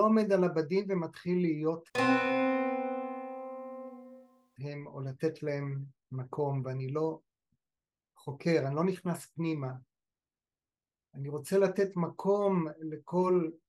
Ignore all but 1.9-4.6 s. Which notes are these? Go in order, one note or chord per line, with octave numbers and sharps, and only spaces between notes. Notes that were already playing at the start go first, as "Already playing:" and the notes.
B3 C4